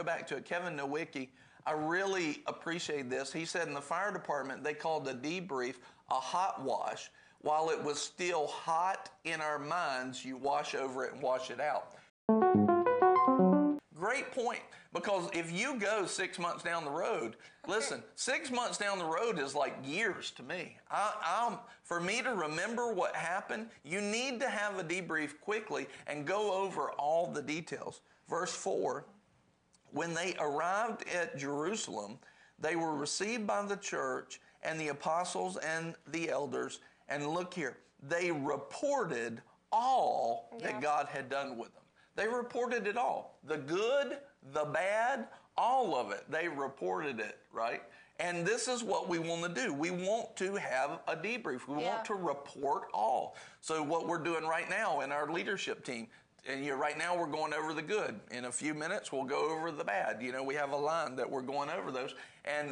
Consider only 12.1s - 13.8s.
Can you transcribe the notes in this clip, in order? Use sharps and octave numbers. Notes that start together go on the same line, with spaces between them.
A3
F#4
G#2
F4
B4
F#4
C6
C4
F#3
D4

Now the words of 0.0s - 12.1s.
back to it. Kevin Nowicki, I really appreciate this. He said in the fire department, they called the debrief a hot wash. While it was still hot in our minds, you wash over it and wash it out.